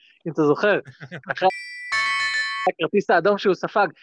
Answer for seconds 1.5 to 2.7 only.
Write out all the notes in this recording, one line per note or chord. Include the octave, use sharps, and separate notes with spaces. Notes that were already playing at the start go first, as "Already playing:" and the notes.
Already playing: B6 D7
C#6 E6 G6 A6 C#7
B6
A6
A6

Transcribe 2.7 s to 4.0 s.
הכרטיס האדום שהוא ספג.